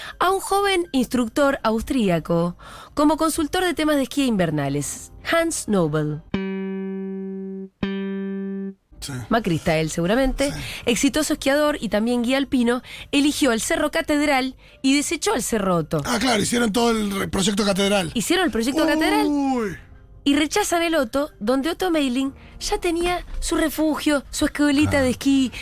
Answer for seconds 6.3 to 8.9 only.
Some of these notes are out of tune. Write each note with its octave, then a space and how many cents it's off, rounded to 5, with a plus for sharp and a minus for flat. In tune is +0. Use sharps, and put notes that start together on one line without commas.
G3 -35
G3 -10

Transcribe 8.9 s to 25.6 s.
Sí. Macrista él seguramente, exitoso esquiador y también guía alpino, eligió el Cerro Catedral y desechó el Cerro Otto. Ah, claro, hicieron todo el proyecto catedral. Hicieron el proyecto Catedral Uy. Y rechazan el Otto, donde Otto Meiling ya tenía su refugio, su escuelita de esquí